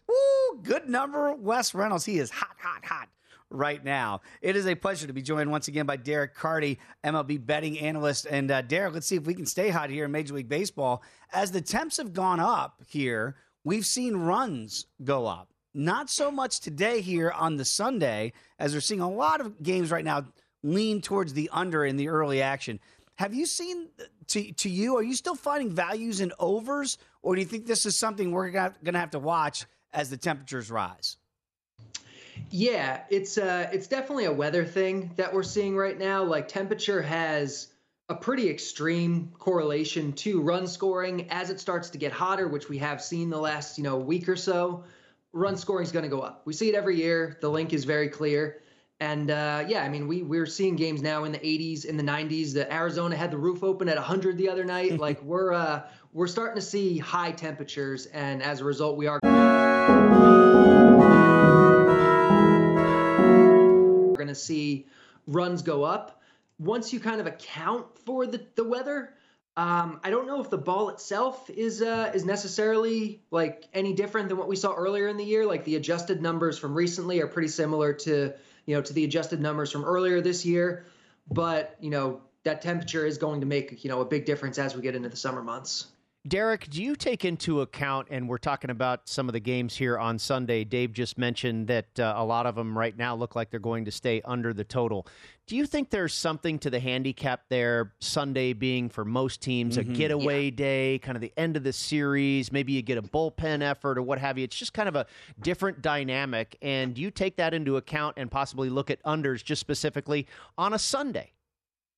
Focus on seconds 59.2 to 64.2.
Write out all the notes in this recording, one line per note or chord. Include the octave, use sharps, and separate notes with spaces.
A#3 C#4 F#4 C#5 E5 G#5
G#3 B3
F#3 A#3 G#4 D#5 F#5
G#3 B3
A#3 C#4
A#3 C#4
G#3 B3
E3 G#3 F#4 B4 D#5
D#3 F#3
E4 A#4 E5
E3 G#3
E4 A#4 C#5 E5
F#3 A#3